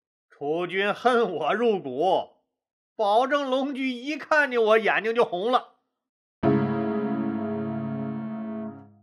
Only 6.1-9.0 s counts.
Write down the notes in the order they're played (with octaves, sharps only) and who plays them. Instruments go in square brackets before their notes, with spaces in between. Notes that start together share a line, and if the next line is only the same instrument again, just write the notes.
[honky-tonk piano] G#2 C#3 E4 [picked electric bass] A3